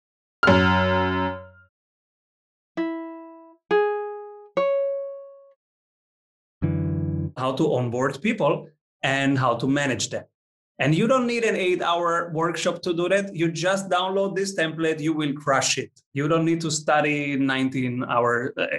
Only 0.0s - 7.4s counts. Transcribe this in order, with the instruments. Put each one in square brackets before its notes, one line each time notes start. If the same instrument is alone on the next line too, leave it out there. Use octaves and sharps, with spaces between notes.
[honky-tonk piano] F#2 F6
[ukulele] E4
G#4
C#5
[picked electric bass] F#2 D3 E3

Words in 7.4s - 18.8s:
how to onboard people and how to manage them. And you don't need an eight hour workshop to do that. You just download this template, you will crush it. You don't need to study 19 hour uh,